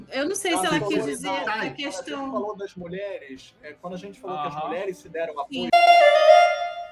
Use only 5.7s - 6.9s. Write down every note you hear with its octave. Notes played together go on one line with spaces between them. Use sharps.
F5
F5
D5
D#5
F5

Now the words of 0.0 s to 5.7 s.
Eu não sei se Ah, ela sim, quis sim. dizer Tá. a Quando a gente questão. falou das mulheres, é, quando a gente falou que as mulheres se deram apoio Sim.